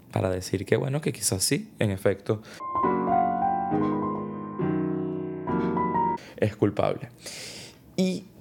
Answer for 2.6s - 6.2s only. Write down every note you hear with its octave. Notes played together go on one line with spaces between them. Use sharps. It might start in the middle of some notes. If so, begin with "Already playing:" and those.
Already playing: C6
C6
C#3 F#3 A#3 D4 F#4 B5
F5
F#5
G5
G#2 D#3 G#3 B3 D#4
C6
B5
C6
C6
F#2 D#3 F#3
F2 C3 D#3 F#3 A#3 B5
B5
A#5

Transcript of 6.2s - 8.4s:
es culpable. Y